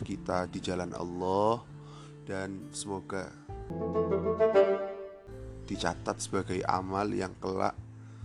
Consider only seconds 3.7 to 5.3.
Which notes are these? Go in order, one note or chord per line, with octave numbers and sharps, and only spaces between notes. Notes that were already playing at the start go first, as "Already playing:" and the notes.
Already playing: F2 E3
A3
A3
G3
A3
A3
G3